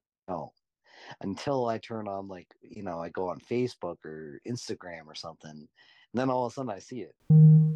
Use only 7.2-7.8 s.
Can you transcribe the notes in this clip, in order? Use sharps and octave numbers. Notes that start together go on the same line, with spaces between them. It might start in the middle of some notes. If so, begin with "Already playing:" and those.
D#3